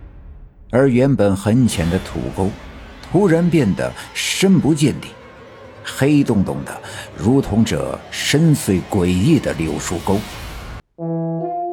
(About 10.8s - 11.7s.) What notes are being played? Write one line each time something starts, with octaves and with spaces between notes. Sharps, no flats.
E3
F4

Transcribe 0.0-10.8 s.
而原本很浅的土沟，突然变得深不见底。黑洞洞的，如同这深邃诡异的柳树沟。